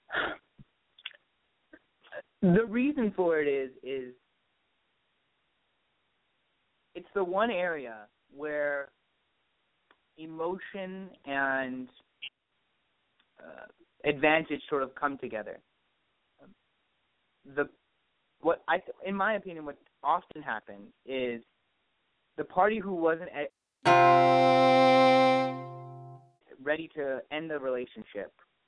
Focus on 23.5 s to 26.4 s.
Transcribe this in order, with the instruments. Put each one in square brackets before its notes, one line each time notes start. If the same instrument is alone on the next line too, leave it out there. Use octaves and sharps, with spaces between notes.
[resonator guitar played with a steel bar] C3 F4 [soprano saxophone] C4